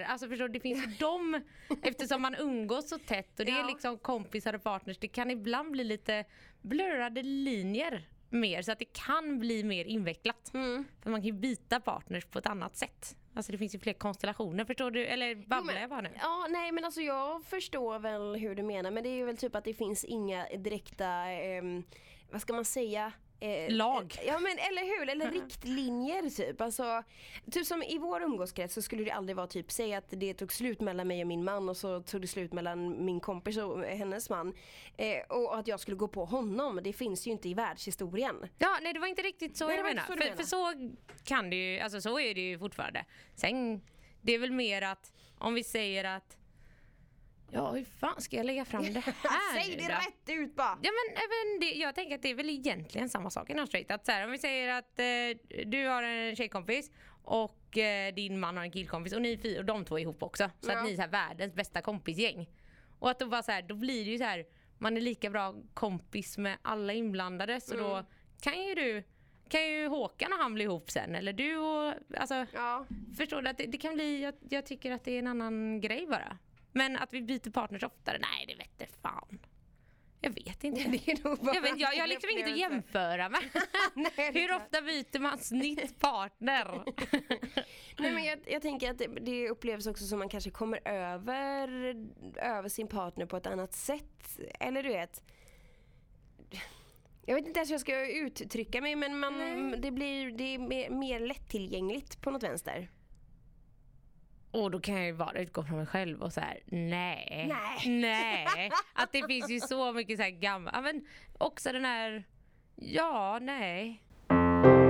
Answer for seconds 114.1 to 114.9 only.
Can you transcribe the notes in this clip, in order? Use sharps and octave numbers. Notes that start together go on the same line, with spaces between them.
F2
C2 G4 C5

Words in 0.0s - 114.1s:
Alltså förstår du, det finns ju de eftersom man umgås så tätt och det är Ja. liksom kompisar och partners. Det kan ibland bli lite blurrade linjer mer så att det kan bli mer invecklat. Mm. För man kan ju byta partners på ett annat sätt. Alltså det finns ju fler konstellationer, förstår du? Eller babblar jag bara nu? Ja, nej men alltså jag förstår väl hur du menar men det är ju väl typ att det finns inga direkta, ehm, vad ska man säga, eh, Lag. Ja men eller hur, eller riktlinjer typ. Alltså, typ som i vår umgåskrets så skulle det aldrig vara typ, säg att det tog slut mellan mig och min man och så tog det slut mellan min kompis och hennes man. Eh, och att jag skulle gå på honom, det finns ju inte i världshistorien. Ja, nej det var inte riktigt så Nej, jag menar. så för, för så kan det ju, alltså så är det ju fortfarande. Sen, det är väl mer att om vi säger att Ja, hur fan ska jag lägga fram det här Säg det då? rätt ut bara! Ja men även det, jag tänker att det är väl egentligen samma sak inom straight. Att så här, om vi säger att eh, du har en tjejkompis och eh, din man har en killkompis och ni fyra, och de två är ihop också. Så Ja. att ni är så här, världens bästa kompisgäng. Och att då, bara så här, då blir det ju så här, man är lika bra kompis med alla inblandade så då kan ju du kan ju Håkan och han bli ihop sen eller du och alltså Ja. Förstår du? Att det, det kan bli, jag, jag tycker att det är en annan grej bara. Men att vi byter partners oftare, nej det vet jag fan. Jag vet inte. Det är nog bara Jag, vet, jag, jag har liksom inget att jämföra med. Nej, Hur ofta byter man snittpartner? Nej men jag, jag tänker att det, det upplevs också som man kanske kommer över, över sin partner på ett annat sätt. Eller du vet. Jag vet inte ens hur jag ska uttrycka mig men man, det blir det är mer, mer lättillgängligt på något vänster. Och då kan jag ju bara utgå från mig själv och så här, nej. Nej. Nej. Att det finns ju så mycket så här gamla, ja, men också den här, ja, nej.